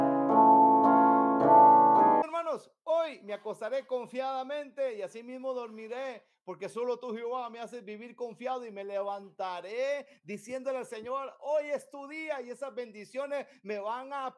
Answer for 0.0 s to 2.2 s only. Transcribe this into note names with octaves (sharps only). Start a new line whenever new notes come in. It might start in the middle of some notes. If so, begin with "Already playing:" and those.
Already playing: C#3 E3 G#3
A2 F3 A3
E3 A3 C#4 F4
C#3 E3 A3 D4
G3 B3 D#4 G#4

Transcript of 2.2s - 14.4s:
hermanos, hoy me acostaré confiadamente y así mismo dormiré, porque solo tú, Jehová, me haces vivir confiado y me levantaré diciéndole al Señor, hoy es tu día y esas bendiciones me van a